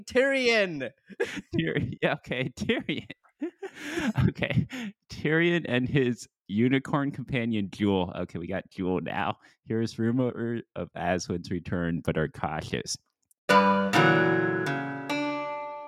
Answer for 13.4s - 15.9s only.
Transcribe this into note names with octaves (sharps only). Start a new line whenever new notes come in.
G2 G3 B4 D5
A#2 D3 E3 F#3
C#3
D4